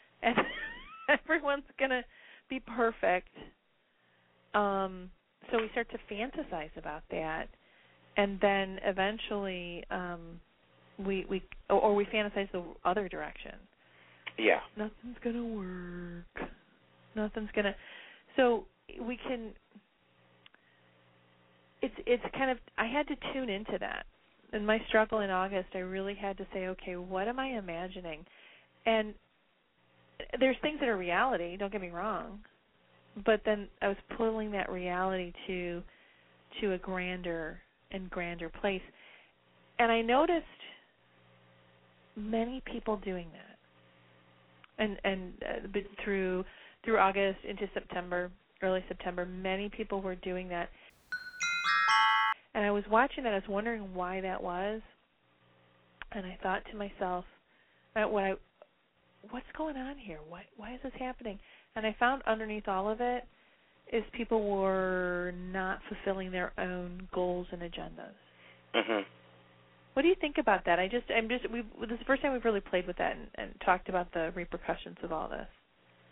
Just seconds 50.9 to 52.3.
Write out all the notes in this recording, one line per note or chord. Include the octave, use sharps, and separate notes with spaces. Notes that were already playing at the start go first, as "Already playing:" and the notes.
F#6
F6 C7 D#7
D6 E6 G6 G#6 A#6
A5 C#6 B6 C7 F#7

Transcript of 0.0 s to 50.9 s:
and everyone's going to be perfect. Um, so we start to fantasize about that, and then eventually um, we we or we fantasize the other direction. Yeah. Nothing's gonna work. Nothing's gonna. So we can. It's it's kind of I had to tune into that. In my struggle in August, I really had to say, okay, what am I imagining? And there's things that are reality. Don't get me wrong, but then I was pulling that reality to to a grander and grander place, and I noticed many people doing that and and uh, through through August into September, early September, many people were doing that,